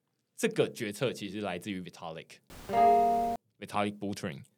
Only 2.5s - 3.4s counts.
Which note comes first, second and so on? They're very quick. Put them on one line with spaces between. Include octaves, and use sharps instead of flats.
G3 A#3 G#4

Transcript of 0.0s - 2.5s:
这个决策其实来自于 Vitalik